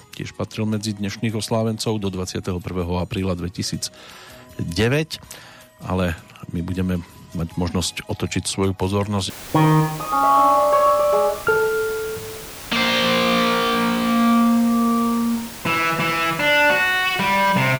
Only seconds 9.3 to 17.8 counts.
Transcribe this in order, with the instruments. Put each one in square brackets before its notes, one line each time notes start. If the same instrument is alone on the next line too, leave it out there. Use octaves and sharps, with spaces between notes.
[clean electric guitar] D#3
[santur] D#6
C#4
E5
D4
D4
C#5
E6
D5
G#3
[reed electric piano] A4 F6
[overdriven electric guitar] A#3 C5
[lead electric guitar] E3
E3
D4
F#4
G3
C3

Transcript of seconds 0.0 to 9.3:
Tiež patril medzi dnešných oslávencov do 21. apríla 2009, ale my budeme mať možnosť otočiť svoju pozornosť